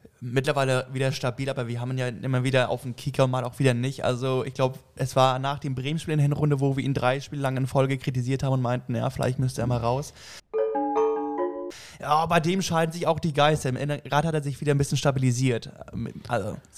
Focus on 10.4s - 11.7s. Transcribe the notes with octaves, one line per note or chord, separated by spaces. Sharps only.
A4 C#5
D4
A4 E5 A#5 C#6
D4
F4 C#5